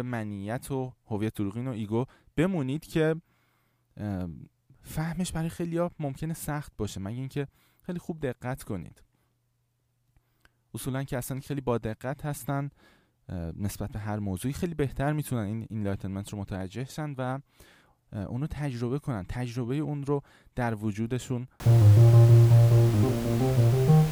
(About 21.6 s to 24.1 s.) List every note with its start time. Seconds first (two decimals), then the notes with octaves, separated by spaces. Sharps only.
21.66 A#2
21.81 G#2
21.97 A#2
22.13 A#2
22.29 A#2
22.50 A#2
22.71 A#2
22.93 G#2
23.03 C3
23.08 A#2
23.25 A#2
23.40 C3
23.57 A#2
23.72 C3
23.88 D#3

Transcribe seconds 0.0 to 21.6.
منیت و هویت دروغین و ego بمونید که فهمش برای خیلی ها ممکنه سخت باشه مگه اینکه خیلی خوب دقت کنید. اصولا که اصلا خیلی با دقت هستن نسبت به هر موضوعی خیلی بهتر می‌تونن این enlightenment رو متوجه شن و اونو تجربه کنن تجربه اون رو در وجودشون